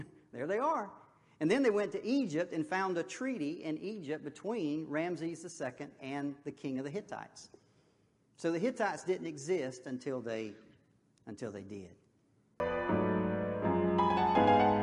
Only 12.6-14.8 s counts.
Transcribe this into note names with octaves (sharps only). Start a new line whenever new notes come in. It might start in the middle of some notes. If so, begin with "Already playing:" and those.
Already playing: F2 F3 B3 B4 D5
G#2 F#3 A3
F#2 F3 G#3
G#5 B5
G#5
F#5 A5
G#2 G#3 B3 F5 G#5
F5 G#5
F#5 A5